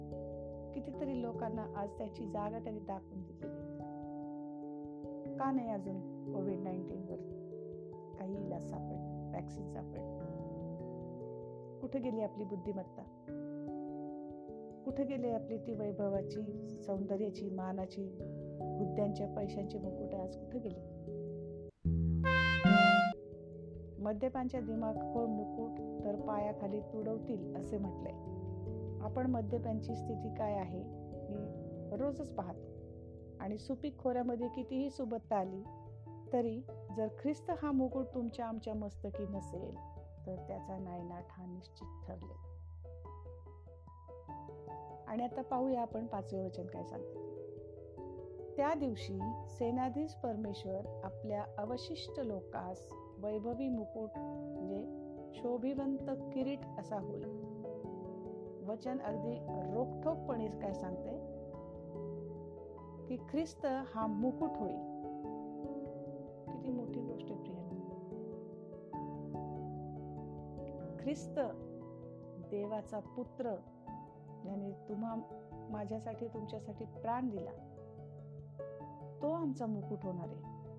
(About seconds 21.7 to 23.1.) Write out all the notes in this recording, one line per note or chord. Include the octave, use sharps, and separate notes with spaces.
E2
C5
F#3 G#3 F5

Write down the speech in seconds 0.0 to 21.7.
कितीतरी लोकांना आज त्याची जागा त्याने दाखवून दिलेली का नाही अजून कोविड नाईन्टीन वर काही इलाज सापड वॅक्सिन सापड कुठे गेली आपली बुद्धिमत्ता? कुठे गेली आपली ती वैभवाची सौंदर्याची मानाची हुद्द्यांच्या पैशांची मुकुट आज कुठे गेली?